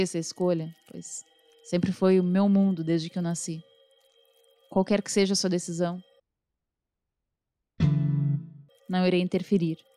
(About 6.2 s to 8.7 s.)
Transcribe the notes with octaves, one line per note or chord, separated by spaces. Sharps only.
C#3 E3 F#3 A3